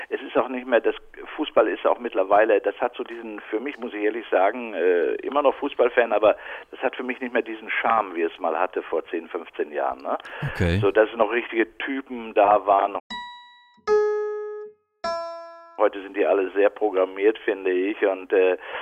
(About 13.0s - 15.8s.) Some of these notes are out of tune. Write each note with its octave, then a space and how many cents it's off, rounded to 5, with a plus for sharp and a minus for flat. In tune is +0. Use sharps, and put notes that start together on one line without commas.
B5 -30
G#4 +25
E4 +30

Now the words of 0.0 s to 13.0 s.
Es ist auch nicht mehr, das Fußball ist auch mittlerweile, das hat so diesen, für mich muss ich ehrlich sagen, äh, immer noch Fußballfan, aber das hat für mich nicht mehr diesen Charme, wie es mal hatte vor 10, 15 Jahren. Ne? Okay. So, dass noch richtige Typen da waren.